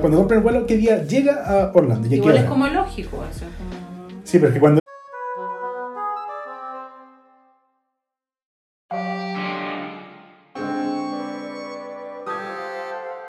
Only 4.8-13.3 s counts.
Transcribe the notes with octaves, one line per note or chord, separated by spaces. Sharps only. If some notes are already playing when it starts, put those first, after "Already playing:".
C#5
B4
F#3
B4
B3
G#4
E6
D5
C4
C5
F#3 G4 C#5 F5
D3 G#3 F4
D3 G#3 C4 C#6
B4 D5
G3 F4 G4 A4 D#6 G#6
C5 F5 F#5